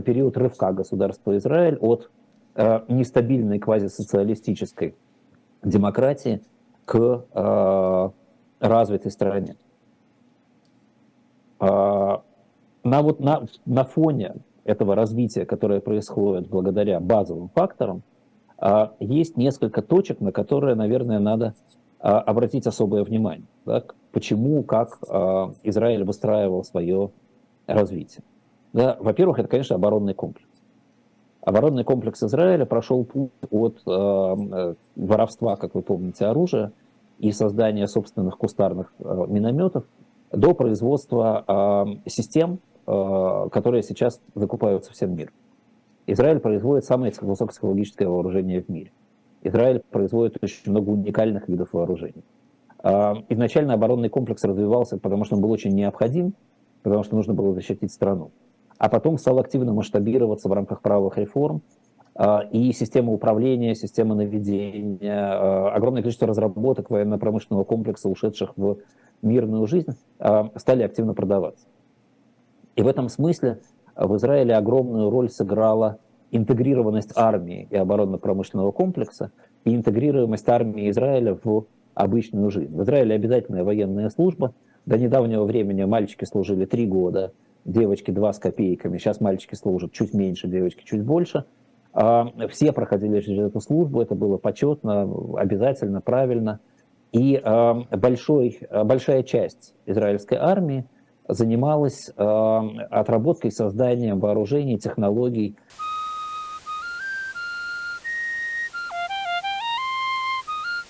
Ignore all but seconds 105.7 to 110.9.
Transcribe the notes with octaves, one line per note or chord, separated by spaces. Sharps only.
D#6
D#6
F6
G6
F6
A#6
F6
F5
G5
F5
G5
A#5
C6
D#6
F6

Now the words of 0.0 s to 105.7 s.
период рывка государства Израиль от э, нестабильной квазисоциалистической демократии к э, развитой стране. Э, на, вот на, на фоне этого развития, которое происходит благодаря базовым факторам, есть несколько точек, на которые, наверное, надо обратить особое внимание. Да? почему, как Израиль выстраивал свое развитие. Да, во-первых, это, конечно, оборонный комплекс. Оборонный комплекс Израиля прошел путь от э, э, воровства, как вы помните, оружия и создания собственных кустарных э, минометов до производства э, систем, э, которые сейчас закупаются всем миром. Израиль производит самое высокотехнологическое вооружение в мире. Израиль производит очень много уникальных видов вооружений. А, изначально оборонный комплекс развивался, потому что он был очень необходим, потому что нужно было защитить страну. А потом стал активно масштабироваться в рамках правовых реформ, а, и система управления, система наведения, а, огромное количество разработок военно-промышленного комплекса, ушедших в мирную жизнь, стали активно продаваться. И в этом смысле в Израиле огромную роль сыграла интегрированность армии и оборонно-промышленного комплекса и интегрируемость армии Израиля в обычную жизнь. В Израиле обязательная военная служба. До недавнего времени мальчики служили три года, девочки два с копейками. Сейчас мальчики служат чуть меньше, девочки чуть больше. А, все проходили через эту службу, это было почетно, обязательно, правильно. И а, большой, большая часть израильской армии занималась а, отработкой, созданием вооружений, технологий,